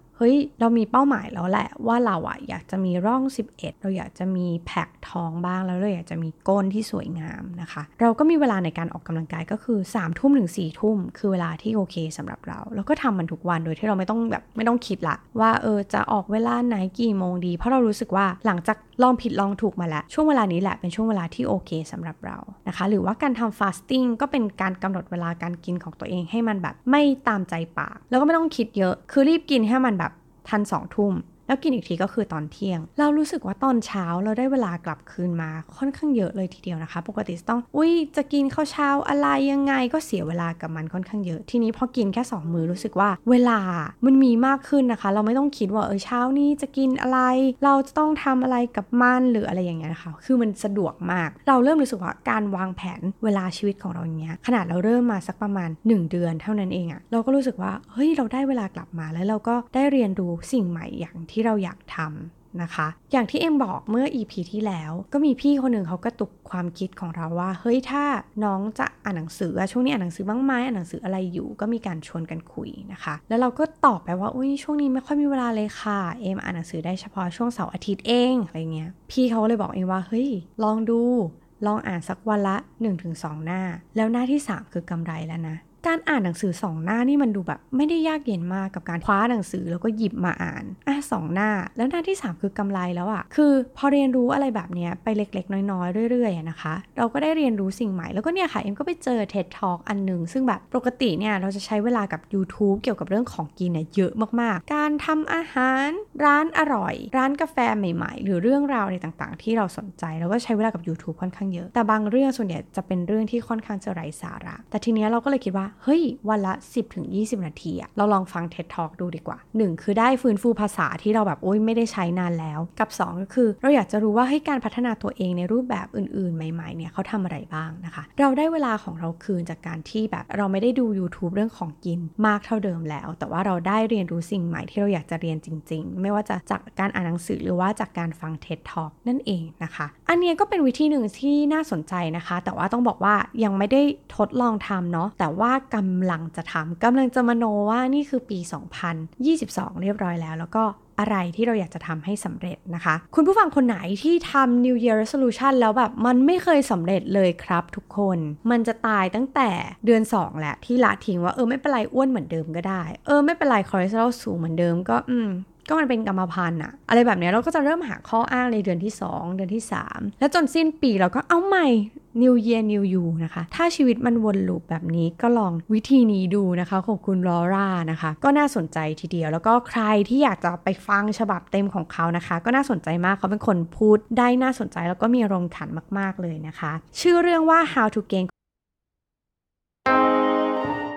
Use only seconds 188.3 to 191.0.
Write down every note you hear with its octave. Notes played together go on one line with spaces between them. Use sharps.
G#3 C4 D#4
D4 A#5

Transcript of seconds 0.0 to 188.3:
เฮ้ย เรามีเป้าหมายแล้วแหละว่าเราอะอยากจะมีร่อง 11 เราอยากจะมีแพ็คท้องบ้างแล้วเราอยากจะมีก้นที่สวยงามนะคะ เราก็มีเวลาในการออกกำลังกายก็คือ3ามทุ่มถึง4ี่ทุ่มคือเวลาที่โอเคสำหรับเรา แล้วก็ทำมันทุกวันโดยที่เราไม่ต้องแบบไม่ต้องคิดละว่าเออจะออกเวลาไหนกี่โมงดี เพราะเรารู้สึกว่าหลังจาก ลองผิดลองถูกมาแล้ว ช่วงเวลานี้แหละเป็นช่วงเวลาที่โอเคสำหรับเรา นะคะ หรือว่าการทำฟาสติ้งก็เป็นการกำหนดเวลาการกินของตัวเองให้มันแบบไม่ตามใจปาก แล้วก็ไม่ต้องคิดเยอะ คือรีบกินให้มันแบบทันสองทุ่ม แล้วกินอีกทีก็คือตอนเที่ยง เรารู้สึกว่าตอนเช้าเราได้เวลากลับคืนมาค่อนข้างเยอะเลยทีเดียวนะคะ ปกติต้อง อุ้ยจะกินข้าวเช้าอะไรยังไงก็เสียเวลากับมันค่อนข้างเยอะ ทีนี้พอกินแค่ 2 มือรู้สึกว่า เวลา มันมีมากขึ้นนะคะ เราไม่ต้องคิดว่าเออเช้านี้จะกินอะไร เราจะต้องทำอะไรกับมันหรืออะไรอย่างเงี้ยนะคะคือมันสะดวกมาก เราเริ่มรู้สึกว่าการวางแผนเวลาชีวิตของเราอย่างเงี้ยขนาดเราเริ่มมาสักประมาณ 1 เดือนเท่านั้นเองอะเราก็รู้สึกว่าเฮ้ยเราได้เวลากลับมาแล้วเราก็ได้เรียนรู้สิ่งใหม่อย่างที่ที่เราอยากทำนะคะ อย่างที่เอ็มบอกเมื่อ EP ที่แล้ว ก็มีพี่คนหนึ่งเขากระตุกความคิดของเราว่า เฮ้ยถ้า น้องจะอ่านหนังสือช่วงนี้อ่านหนังสือบ้างไหมอ่านหนังสืออะไรอยู่ก็มีการชวนกันคุยนะคะ แล้วเราก็ตอบไปว่าอุ้ยช่วงนี้ไม่ค่อยมีเวลาเลยค่ะเอ็มอ่านหนังสือได้เฉพาะช่วงเสาร์อาทิตย์เองอะไรเงี้ยพี่เขาเลยบอกเอ็มว่าเฮ้ยลองดูลองอ่านสักวันละ 1-2 หน้า แล้วหน้าที่ 3 คือกำไรแล้วนะ การอ่านหนังสือสองหน้านี่มันดูแบบ ไม่ได้ยากเย็นมากกับการคว้าหนังสือแล้วก็หยิบมาอ่านอะสองหน้า แล้วหน้าที่ 3 คือกำไรแล้วอะ่ะคือพอเรียนรู้อะไรแบบนี้ไปเล็กๆ น้อยๆ เรื่อยๆนะคะ เราก็ได้เรียนรู้สิ่งใหม่แล้วก็เนี่ยค่ะ เอ็มก็ไปเจอ TED Talk อันหนึ่งซึ่งแบบปกติเนี่ยเราจะใช้เวลากับ YouTube เกี่ยวกับเรื่องของกินเนี่ยเยอะมากๆ การทำอาหาร ร้านอร่อย ร้านกาแฟใหม่ๆ หรือเรื่องราวในต่างๆ ที่เราสนใจเราก็ใช้เวลากับ YouTube ค่อนข้างเยอะแต่บางเรื่องส่วนใหญ่จะเป็นเรื่องที่ค่อนข้างจะไร้สาระ แต่ทีเนี้ยเราก็เลยคิดว่าเฮ้ย วันละ 10-20 นาทีอะเราลองฟัง TED Talk ดูดีกว่า 1 คือได้ฟื้นฟูภาษาที่เราแบบโอ้ยไม่ได้ใช้นานแล้ว กับ 2 ก็คือเราอยากจะรู้ว่าให้การพัฒนาตัวเองในรูปแบบอื่นๆ ใหม่ ๆ เนี่ยเขาทำอะไรบ้างนะคะ เราได้เวลาของเราคืนจากการที่แบบเราไม่ได้ดู YouTube เรื่องของกินมากเท่าเดิมแล้ว แต่ว่าเราได้เรียนรู้สิ่งใหม่ที่เราอยากจะเรียนจริง ๆ ไม่ว่าจะจากการอ่านหนังสือหรือว่าจากการฟัง TED Talk นั่นเองนะคะ อันนี้ก็เป็นวิธีหนึ่งที่น่าสนใจนะคะ แต่ว่าต้องบอกว่ายังไม่ได้ ทดลองทำเนาะแต่ว่ากำลังจะทำกำลังจะมโนว่านี่คือปี 2022 เรียบร้อยแล้ว แล้วก็ อะไรที่เราอยากจะทำให้สำเร็จนะคะ คุณผู้ฟังคนไหนที่ทำ New Year Resolution แล้วแบบมันไม่เคยสำเร็จเลยครับทุกคน มันจะตายตั้งแต่ เดือน 2 แหละที่ละทิ้งว่าเออไม่เป็นไรอ้วนเหมือนเดิมก็ได้ เออไม่เป็นไรคอเลสเตอรอลสูงเหมือนเดิมก็อืม ก็มันเป็นกรรมพันธุ์อะอะไรแบบนี้เราก็จะเริ่มหาข้ออ้างในเดือนที่ 2 เดือนที่ 3 แล้วจนสิ้นปีเราก็เอาใหม่ New Year New You นะคะ ถ้าชีวิตมันวนลูปแบบนี้ก็ลองวิธีนี้ดูนะคะของคุณลอร่านะคะ ก็น่าสนใจทีเดียว แล้วก็ใครที่อยากจะไปฟังฉบับเต็มของเขานะคะ ก็น่าสนใจมากเขาเป็นคนพูดได้น่าสนใจแล้วก็มีอารมณ์ขันมาก ๆ เลยนะคะ ชื่อเรื่องว่า How to Gain